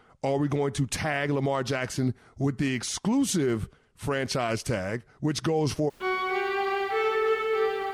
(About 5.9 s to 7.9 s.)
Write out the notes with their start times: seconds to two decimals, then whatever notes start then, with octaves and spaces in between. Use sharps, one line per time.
6.01 F#4
6.32 G4
6.93 A4
7.25 A4
7.55 G4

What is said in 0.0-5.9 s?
Are we going to tag Lamar Jackson with the exclusive franchise tag, which goes for